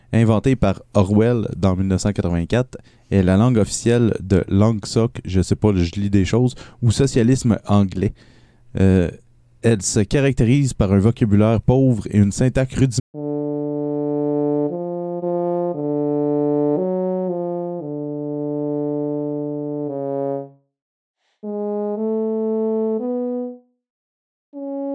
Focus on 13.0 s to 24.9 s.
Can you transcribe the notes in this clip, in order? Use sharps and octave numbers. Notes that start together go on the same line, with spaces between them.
D3
F3
F3
D3
F#3
F3
D3
C#3
G#3
A3
B3
C#4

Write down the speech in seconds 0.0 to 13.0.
inventée par Orwell dans 1984, est la langue officielle de Langsoc, je sais pas, je lis des choses, ou socialisme anglais. Euh, elle se caractérise par un vocabulaire pauvre et une syntaxe,